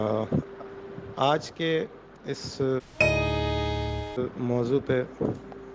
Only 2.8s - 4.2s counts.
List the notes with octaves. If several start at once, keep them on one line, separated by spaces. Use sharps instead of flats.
D2 A2 D#4 G#4 D#5 D#7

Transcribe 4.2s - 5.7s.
موضوع پہ